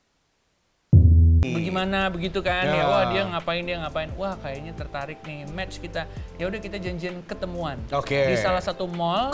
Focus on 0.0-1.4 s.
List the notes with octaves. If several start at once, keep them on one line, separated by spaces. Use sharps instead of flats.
E2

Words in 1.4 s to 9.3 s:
Bagaimana begitu kan? Ya. Ya. wah dia ngapain dia ngapain. Wah kayaknya tertarik nih match kita. Ya udah kita janjian ketemuan. Oke. Di salah satu mall.